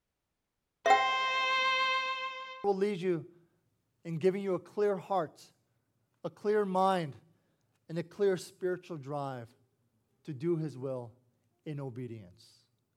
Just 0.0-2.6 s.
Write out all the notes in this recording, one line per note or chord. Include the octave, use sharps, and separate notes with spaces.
C5 E5 G5